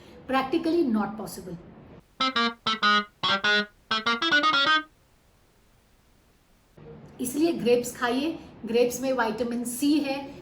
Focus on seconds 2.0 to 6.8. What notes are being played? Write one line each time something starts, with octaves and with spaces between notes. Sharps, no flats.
C4
A#3
A3
G#3
F#3
G3
G#3
A3
A#3
E4
D4
D#4
C#4
D#4